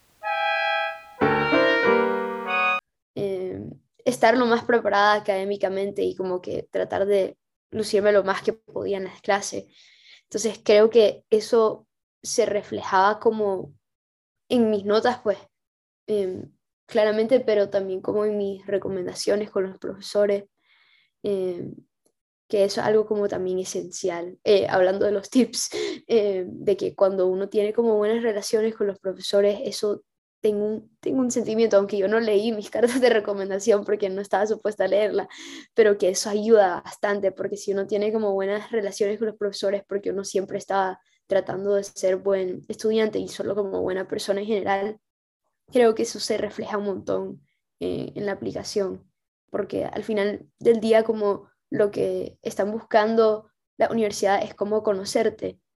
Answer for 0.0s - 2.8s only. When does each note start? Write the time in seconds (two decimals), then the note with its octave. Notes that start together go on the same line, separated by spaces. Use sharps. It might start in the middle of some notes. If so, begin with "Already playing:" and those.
0.25 E5 G5 G#5
1.21 D2 A4 A#4 G5
1.52 D4 E4 C5
1.83 G3 A#3 B4
2.46 C#5 F#5 D#6